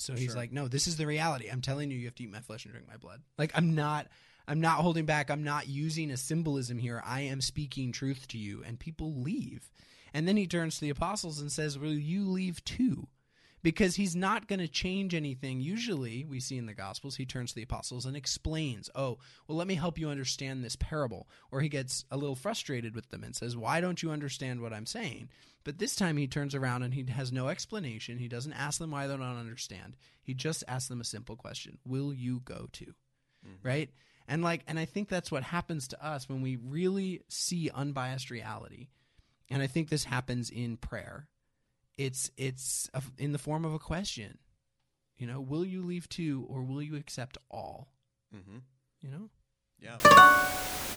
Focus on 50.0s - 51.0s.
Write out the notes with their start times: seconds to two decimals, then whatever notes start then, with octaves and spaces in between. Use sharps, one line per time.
50.05 D5
50.11 C#5
50.17 F#5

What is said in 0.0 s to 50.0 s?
So he's like, no, this is the reality. I'm telling you, you have to eat my flesh and drink my blood. Like I'm not, I'm not holding back. I'm not using a symbolism here. I am speaking truth to you. And people leave. And then he turns to the apostles and says, will you leave too? Because he's not going to change anything. Usually, we see in the Gospels, he turns to the apostles and explains, Oh, well, let me help you understand this parable. Or he gets a little frustrated with them and says, Why don't you understand what I'm saying? But this time he turns around and he has no explanation. He doesn't ask them why they don't understand. He just asks them a simple question Will you go to? Mm-hmm. Right? And like, and I think that's what happens to us when we really see unbiased reality. And I think this happens in prayer it's it's a, in the form of a question. You know, will you leave too, or will you accept all? Mm-hmm. You know, Yeah.